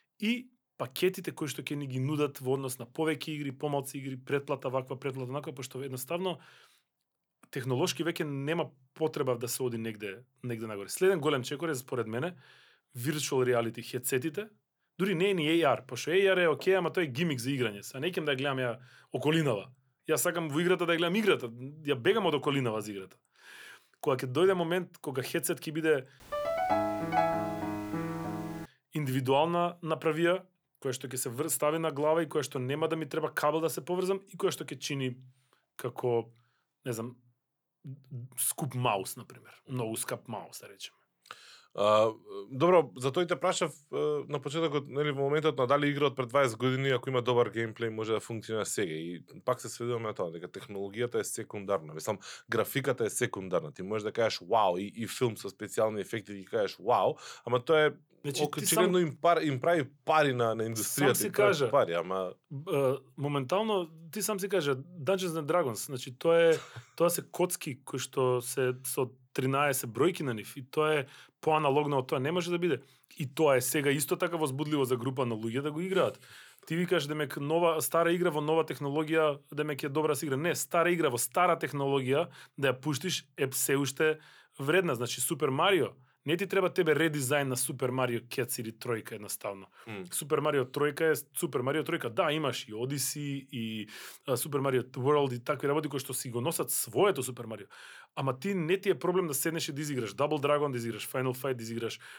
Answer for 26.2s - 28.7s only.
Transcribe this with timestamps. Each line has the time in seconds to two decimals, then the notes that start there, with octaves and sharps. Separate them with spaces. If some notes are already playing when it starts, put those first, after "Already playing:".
26.32 D5
26.45 E5
26.57 F#5
26.70 G#2 E5 G#5
27.00 E3
27.12 F#5
27.17 E5 G#5
27.32 G#2
27.62 G#2
27.93 E3
28.24 G#2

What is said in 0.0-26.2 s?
и пакетите кои што ќе ни ги нудат во однос на повеќе игри, помалци игри, претплата ваква, претплата онаква, пошто едноставно технолошки веќе нема потреба да се оди негде негде нагоре. Следен голем чекор е според мене virtual reality хедсетите, дури не е ни AR, пошто AR е окей, ама тој е гимик за играње. Са не да ја гледам ја околинава. Јас сакам во играта да ја гледам играта, ја бегам од околинава за играта. Кога ќе дојде момент кога хедсет ќе биде